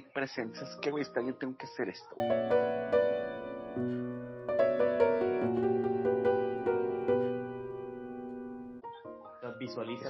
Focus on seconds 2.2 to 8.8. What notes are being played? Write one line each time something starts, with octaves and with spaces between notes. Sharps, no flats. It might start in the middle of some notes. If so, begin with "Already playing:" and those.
Already playing: A#2 D5 F#5
C#5 E5
B4 D5
B4 D5
B2
D5
C#5 E5
B4 D5
A#4 C#5
F#4
A#2 F#4
F#4
G4
G4
G4 B4
G4 B4
F#4 A#4
B2 G4 B4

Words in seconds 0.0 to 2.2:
presente, es que, güey, este año tengo que hacer esto,